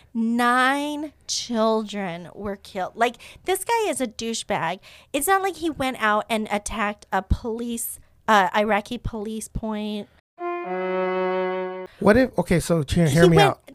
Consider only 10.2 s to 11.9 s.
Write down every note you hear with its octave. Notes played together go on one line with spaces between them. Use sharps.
F4
F#3